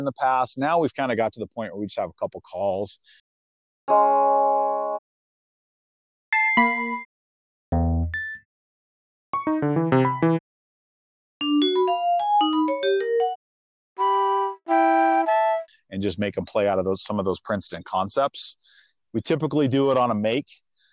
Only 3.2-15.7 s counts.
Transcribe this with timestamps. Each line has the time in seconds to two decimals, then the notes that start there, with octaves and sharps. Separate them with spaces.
3.88 G#3 C#4
6.33 A5 C7
6.57 A#3 B5
7.72 E2
8.14 A6
9.33 C#6
9.47 D#4
9.62 D3
9.76 E3
9.92 C3
10.05 B5
10.22 E3
11.41 D4
11.62 F#4
11.76 B5
11.88 F5
12.19 G#5
12.41 D#4
12.53 B5
12.68 C#5
12.83 G4
13.00 A#4
13.20 F#5
13.99 G4 B5
14.69 E4 G5
15.26 E5 A5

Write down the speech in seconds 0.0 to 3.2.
in the past. Now we've kind of got to the point where we just have a couple calls